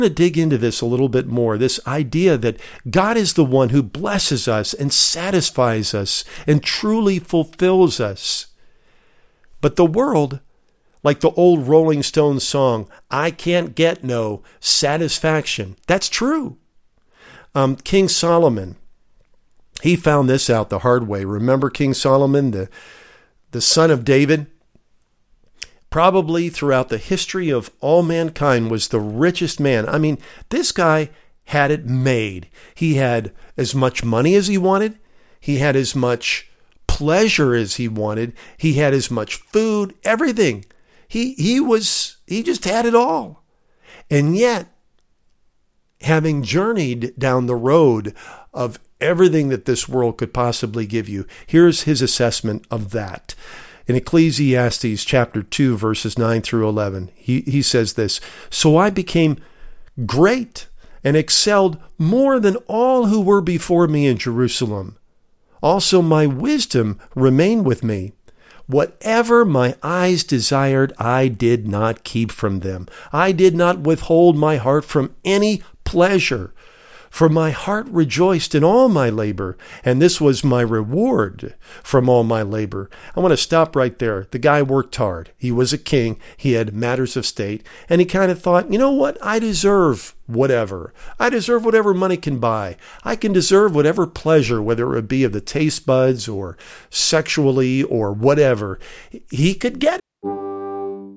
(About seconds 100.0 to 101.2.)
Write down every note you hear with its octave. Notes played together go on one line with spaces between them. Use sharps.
G2 G4